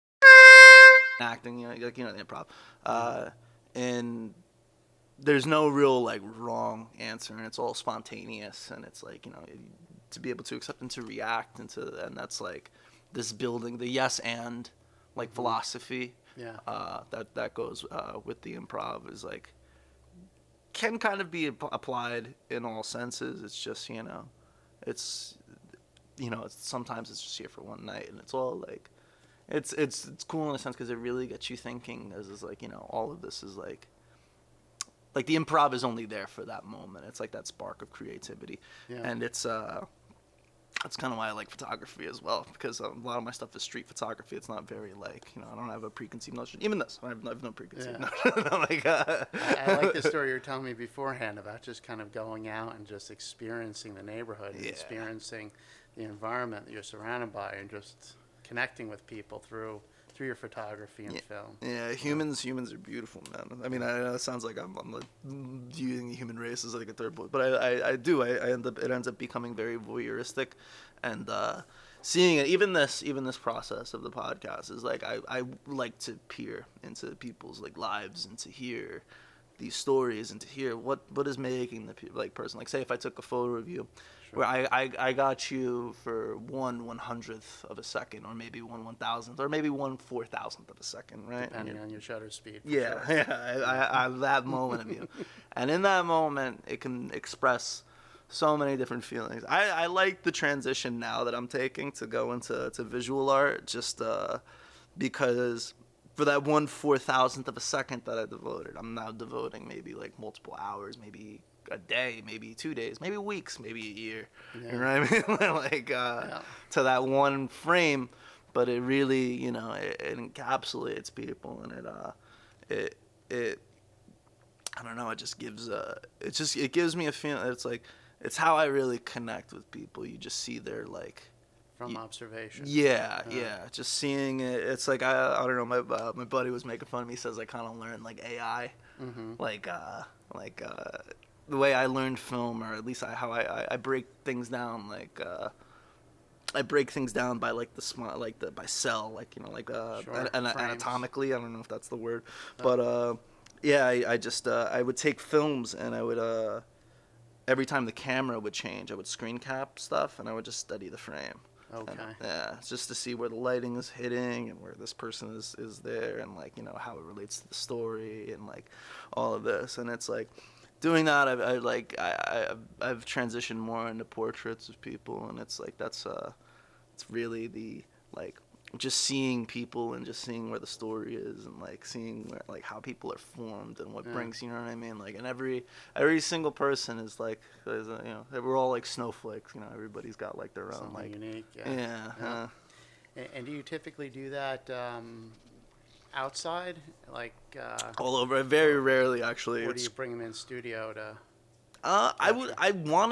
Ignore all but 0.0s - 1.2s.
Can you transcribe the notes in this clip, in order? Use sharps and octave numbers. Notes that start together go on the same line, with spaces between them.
C5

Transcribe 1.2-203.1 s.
acting you know like you know the improv uh, and there's no real like wrong answer and it's all spontaneous and it's like you know to be able to accept and to react and to and that's like this building the yes and like philosophy Yeah. uh, that that goes uh, with the improv is like can kind of be ap- applied in all senses. It's just you know, it's you know, it's, sometimes it's just here for one night, and it's all like, it's it's it's cool in a sense because it really gets you thinking. As is like you know, all of this is like. Like the improv is only there for that moment. It's like that spark of creativity, Yeah. and it's uh, that's kind of why I like photography as well because a lot of my stuff is street photography. It's not very like you know I don't have a preconceived notion. Even this, I have, I have no preconceived Yeah. notion. like, uh, I, I like the story you were telling me beforehand about just kind of going out and just experiencing the neighborhood, and Yeah. experiencing the environment that you're surrounded by, and just connecting with people through through your photography and Yeah. film. Yeah, humans humans are beautiful, man. I mean, I know it sounds like I'm, I'm like viewing the human race as like a third point, but I, I, I do. I, I end up it ends up becoming very voyeuristic, and uh, seeing it. Even this even this process of the podcast is like I, I like to peer into people's like lives and to hear these stories and to hear what what is making the like person like say if I took a photo of you where I, I I got you for one one hundredth of a second or maybe one one thousandth or maybe one four thousandth of a second right Depending on your shutter speed. yeah, sure. yeah. I, I, I have that moment of you, and in that moment, it can express so many different feelings. I, I like the transition now that I'm taking to go into to visual art, just uh, because for that one four thousandth of a second that I devoted, I'm now devoting maybe like multiple hours, maybe a day, maybe two days, maybe weeks, maybe a year. You know what I mean? like uh, Yeah. to that one frame, but it really, you know, it, it encapsulates people and it uh, it it I don't know. It just gives uh, it just it gives me a feeling. It's like it's how I really connect with people. You just see their like From observation. yeah, Yeah. yeah. Just seeing it. It's like I I don't know. My uh, my buddy was making fun of me. Says I kind of learned like AI, hmm like uh like uh the way I learned film, or at least I, how I, I I break things down like. uh I break things down by like the small, like the by cell, like you know, like uh, Sure, an, an- anatomically. I don't know if that's the word, but uh, yeah, I, I just uh, I would take films and I would uh, every time the camera would change, I would screen cap stuff and I would just study the frame. And, yeah, just to see where the lighting is hitting and where this person is is there and like you know how it relates to the story and like all of this. And it's like doing that I've I, like I, I I've transitioned more into portraits of people and it's like that's uh it's really the like just seeing people and just seeing where the story is and like seeing where like how people are formed and what Yeah. brings you know what I mean like and every every single person is like is, uh, you know we're all like snowflakes you know everybody's got like their own like unique. yeah, Yeah. uh, Yeah. And, and do you typically do that um, outside, like, uh, all over. Very rarely, actually. or do you bring them in studio to? uh, I would. I want